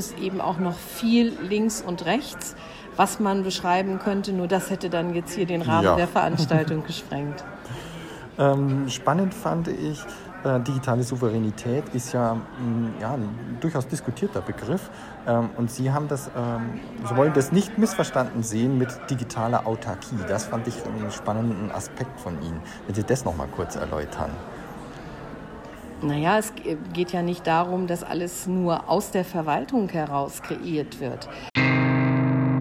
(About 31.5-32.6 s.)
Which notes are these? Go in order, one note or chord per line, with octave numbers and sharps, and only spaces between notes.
C3 D#3